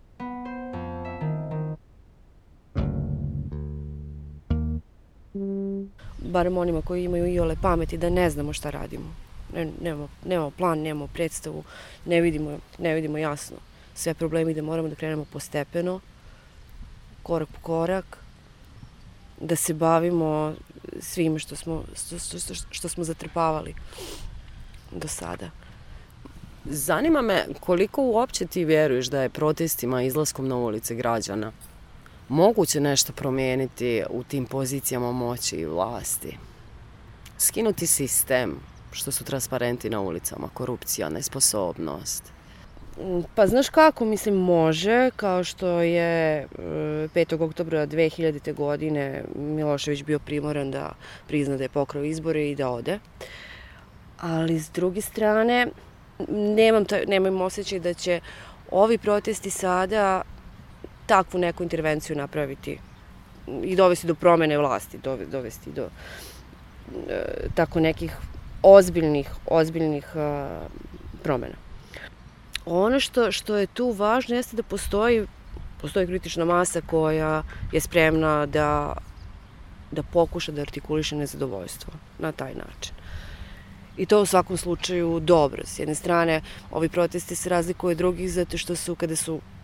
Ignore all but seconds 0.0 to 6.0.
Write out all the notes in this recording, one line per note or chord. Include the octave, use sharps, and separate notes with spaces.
B3
C5
F2
E5
D#3
D#3
F#1 D2 A2 C#3
D2
D#2 A#3
G3